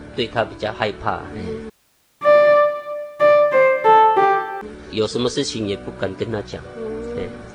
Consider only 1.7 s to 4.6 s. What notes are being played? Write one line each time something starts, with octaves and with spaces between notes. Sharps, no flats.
D5
D5
C5
A4
G4